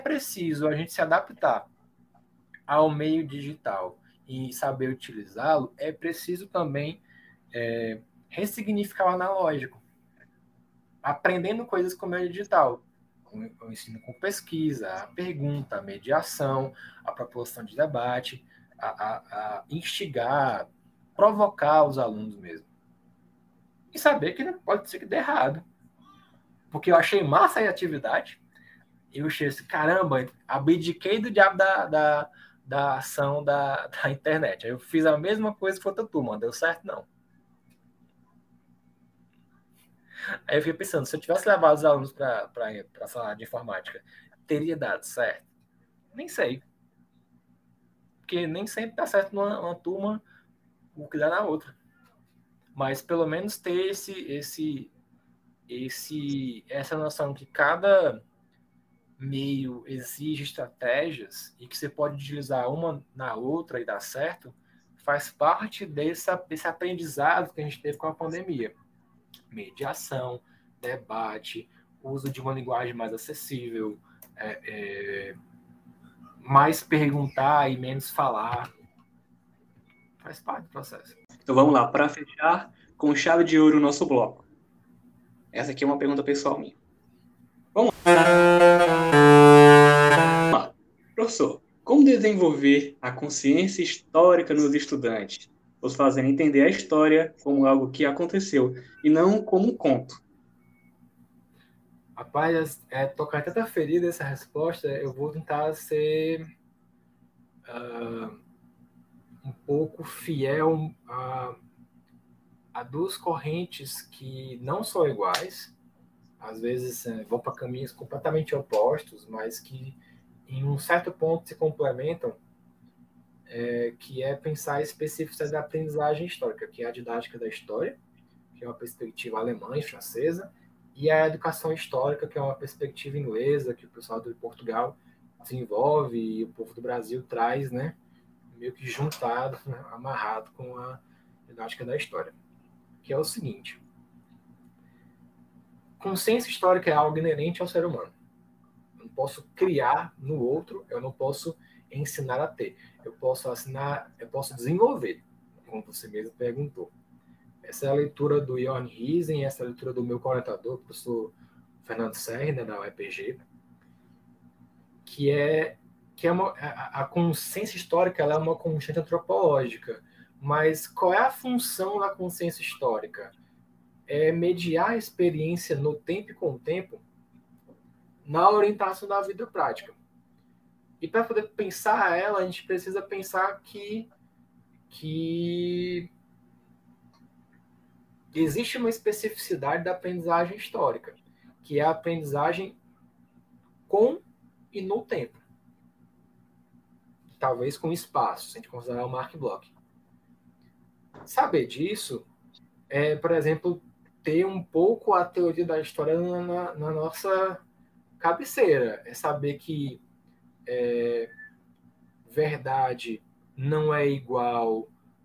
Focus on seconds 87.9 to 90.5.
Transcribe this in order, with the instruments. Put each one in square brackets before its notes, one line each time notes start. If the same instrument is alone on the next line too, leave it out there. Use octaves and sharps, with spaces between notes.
[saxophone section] F3
E3
F3
F3
F3
E3
D3
D3
E3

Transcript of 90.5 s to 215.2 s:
lá. Professor, como desenvolver a consciência histórica nos estudantes? Os fazendo entender a história como algo que aconteceu e não como um conto. Rapaz, é, tocar tanta ferida essa resposta, eu vou tentar ser uh, um pouco fiel a, a duas correntes que não são iguais, às vezes é, vão para caminhos completamente opostos, mas que em um certo ponto se complementam, é, que é pensar a da aprendizagem histórica, que é a didática da história, que é uma perspectiva alemã e francesa, e a educação histórica, que é uma perspectiva inglesa, que o pessoal de Portugal desenvolve e o povo do Brasil traz, né, meio que juntado, né, amarrado com a didática da história, que é o seguinte: consciência histórica é algo inerente ao ser humano posso criar no outro, eu não posso ensinar a ter. Eu posso assinar, eu posso desenvolver, como você mesmo perguntou. Essa é a leitura do Jorn Riesen, essa é a leitura do meu coletador, professor Fernando Serra, né, da UEPG, que é que é uma, a, a consciência histórica é uma constante antropológica, mas qual é a função da consciência histórica? É mediar a experiência no tempo e com o tempo na orientação da vida prática. E para poder pensar ela, a gente precisa pensar que, que existe uma especificidade da aprendizagem histórica, que é a aprendizagem com e no tempo. Talvez com espaço, se a gente considerar o Mark Bloch. Saber disso é, por exemplo, ter um pouco a teoria da história na, na nossa cabeceira. É saber que é, verdade não é igual